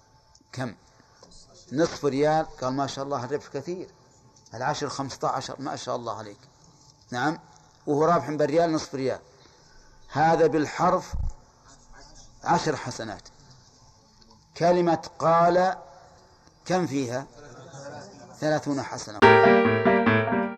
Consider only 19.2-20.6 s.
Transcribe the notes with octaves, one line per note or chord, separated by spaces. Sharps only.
A2 G4 A#4
G3 A#3
A2
G3 A#3
A2
G3 A#3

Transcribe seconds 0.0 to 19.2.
كم؟ نصف ريال قال ما شاء الله الربح كثير. العشر خمسة عشر ما شاء الله عليك. نعم. وهو رابح بالريال نصف ريال. هذا بالحرف عشر حسنات. كلمة قال كم فيها؟ ثلاثون حسنة.